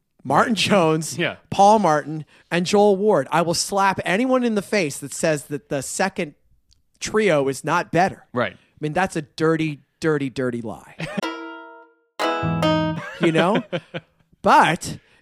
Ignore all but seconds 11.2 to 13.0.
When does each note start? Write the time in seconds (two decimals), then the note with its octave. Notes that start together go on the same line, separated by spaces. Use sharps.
11.23 E4 A#4
12.20 G#3 B3 E4
12.43 E2 G#2 E3
12.62 D#4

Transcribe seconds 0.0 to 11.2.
Martin Jones, Yeah. Paul Martin, and Joel Ward. I will slap anyone in the face that says that the second trio is not better. Right. I mean, that's a dirty, dirty, dirty lie,